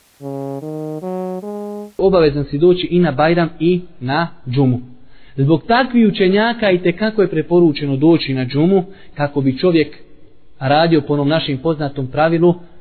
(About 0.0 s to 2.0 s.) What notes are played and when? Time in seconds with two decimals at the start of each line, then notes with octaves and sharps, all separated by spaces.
0.22 C#3
0.62 D#3
1.02 F#3
1.43 G#3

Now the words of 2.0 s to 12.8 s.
obavezan si doći i na bajram i na džumu. Zbog takvih učenjaka i te kako je preporučeno doći na džumu kako bi čovjek radio po onom našim poznatom pravilu